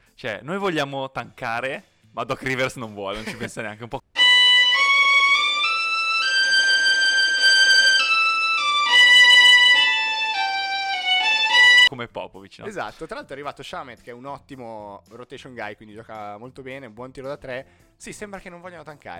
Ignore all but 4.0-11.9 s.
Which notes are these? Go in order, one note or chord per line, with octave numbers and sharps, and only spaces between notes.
B5
C#6
D6
E6
G6
G6
E6
D6
B5
A5
G5
F#5
A5
B5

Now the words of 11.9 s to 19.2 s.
come Popovic, no? Esatto, tra l'altro è arrivato Shamet che è un ottimo rotation guy, quindi gioca molto bene, buon tiro da tre. Sì, sembra che non vogliano tankare.